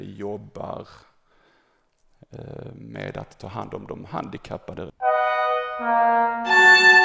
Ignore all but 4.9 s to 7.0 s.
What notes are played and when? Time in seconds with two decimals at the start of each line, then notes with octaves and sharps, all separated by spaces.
5.02 B4 D#5 F#5
5.81 A#3
6.48 F#4 A5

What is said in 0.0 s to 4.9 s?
jobbar Eh, med att ta hand om de handikappade,